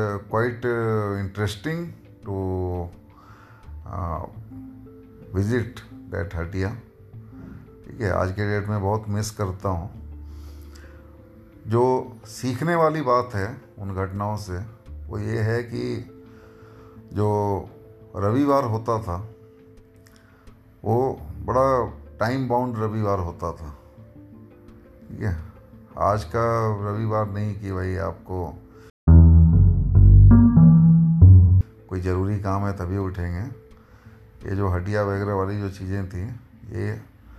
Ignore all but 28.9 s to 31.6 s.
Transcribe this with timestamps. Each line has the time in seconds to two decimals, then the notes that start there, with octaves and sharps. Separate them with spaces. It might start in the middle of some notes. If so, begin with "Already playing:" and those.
29.08 E2
29.53 F#1
29.95 G1
30.31 A#3
30.57 E3
31.22 F#2